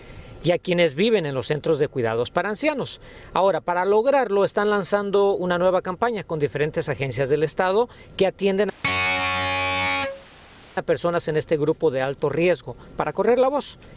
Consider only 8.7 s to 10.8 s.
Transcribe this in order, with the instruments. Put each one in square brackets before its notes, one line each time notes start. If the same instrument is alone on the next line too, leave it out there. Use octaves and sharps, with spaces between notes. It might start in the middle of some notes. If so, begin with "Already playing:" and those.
[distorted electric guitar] C#4 F#4